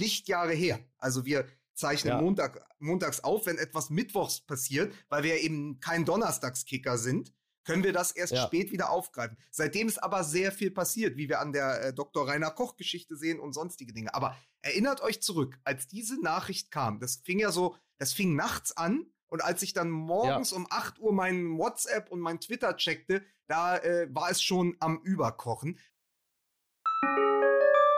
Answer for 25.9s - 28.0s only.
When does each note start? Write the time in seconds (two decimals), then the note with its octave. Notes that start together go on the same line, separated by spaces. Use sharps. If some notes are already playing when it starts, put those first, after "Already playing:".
26.86 E6
27.03 C#4
27.17 G#4
27.42 C#5
27.61 D5
27.74 D6